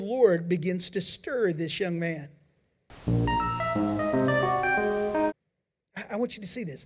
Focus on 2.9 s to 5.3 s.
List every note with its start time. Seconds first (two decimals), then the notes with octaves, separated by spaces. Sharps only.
3.07 A#1
3.27 A#5
3.40 E6
3.60 E5
3.75 G#2
3.99 D#5
4.13 C3
4.28 D5
4.43 F#4
4.63 G5
4.77 G#3
5.15 D#4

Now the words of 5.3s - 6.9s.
I want you to see this.